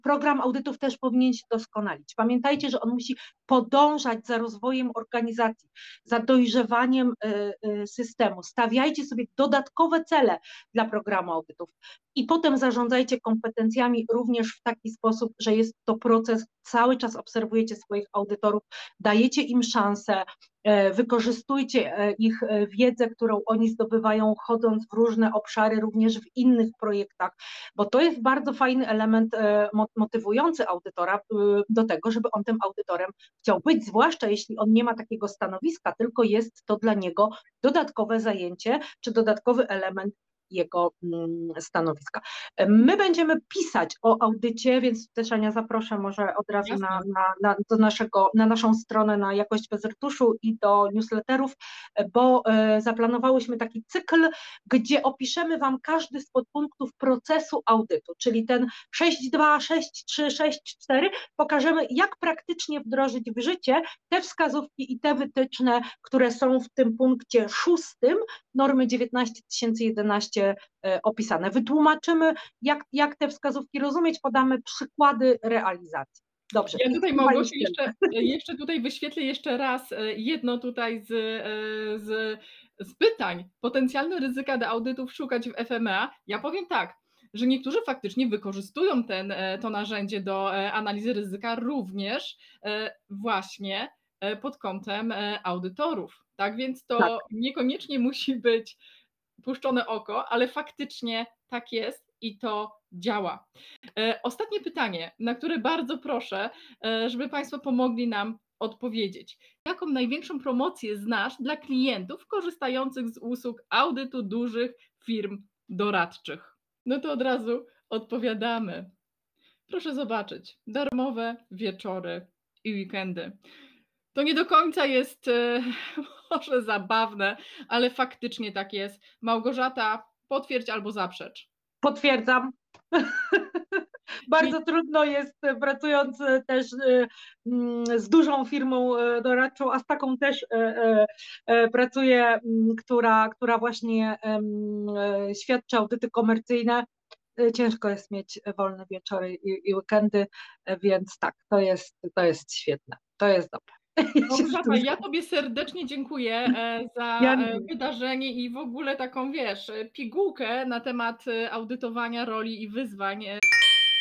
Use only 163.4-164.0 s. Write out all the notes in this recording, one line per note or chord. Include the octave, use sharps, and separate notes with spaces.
D7
A#6
G7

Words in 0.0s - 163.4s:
program audytów też powinien się doskonalić. Pamiętajcie, że on musi podążać za rozwojem organizacji, za dojrzewaniem e, e, systemu. Stawiajcie sobie dodatkowe cele dla programu audytów i potem zarządzajcie kompetencjami również w taki sposób, że jest to proces, cały czas obserwujecie swoich audytorów, dajecie im szansę, wykorzystujcie ich wiedzę, którą oni zdobywają, chodząc w różne obszary, również w innych projektach, bo to jest bardzo fajny element e, motywujący audytora e, do tego, żeby on tym audytorem chciał być, zwłaszcza jeśli on nie ma takiego stanowiska, tylko jest to dla niego dodatkowe zajęcie czy dodatkowy element jego mm, stanowiska. My będziemy pisać o audycie, więc też Ania zaproszę może od razu na, na, na, do naszego, na naszą stronę na jakość bez retuszu i do newsletterów, bo e, zaplanowałyśmy taki cykl, gdzie opiszemy Wam każdy z podpunktów procesu audytu, czyli ten 6.2, 6.3, 6.4, pokażemy jak praktycznie wdrożyć w życie te wskazówki i te wytyczne, które są w tym punkcie szóstym normy 19011 e, opisane. Wytłumaczymy, jak, jak te wskazówki rozumieć, podamy przykłady realizacji. Dobrze. Ja tutaj Małgosiu jeszcze, jeszcze tutaj wyświetlę jeszcze raz e, jedno tutaj z, e, z, z pytań. Potencjalne ryzyka do audytów szukać w FMA. Ja powiem tak, że niektórzy faktycznie wykorzystują ten, to narzędzie do analizy ryzyka również właśnie pod kątem audytorów. Tak więc to tak. niekoniecznie musi być puszczone oko, ale faktycznie tak jest i to działa. E, ostatnie pytanie, na które bardzo proszę, e, żeby Państwo pomogli nam odpowiedzieć. Jaką największą promocję znasz dla klientów korzystających z usług audytu dużych firm doradczych? No to od razu odpowiadamy. Proszę zobaczyć, darmowe wieczory i weekendy. To nie do końca jest e, może zabawne, ale faktycznie tak jest. Małgorzata, potwierdź albo zaprzecz. Potwierdzam. Bardzo trudno jest, e, pracując e, też mm, z dużą firmą doradczą, a z taką też pracuję, która, która właśnie świadczy audyty komercyjne. Ciężko jest mieć wolne wieczory i, i weekendy, więc tak, to jest, to jest świetne, to jest dobre. Małgorzata, ja Tobie serdecznie dziękuję e, za ja e, wydarzenie i w ogóle taką, wiesz, pigułkę na temat e, audytowania roli i wyzwań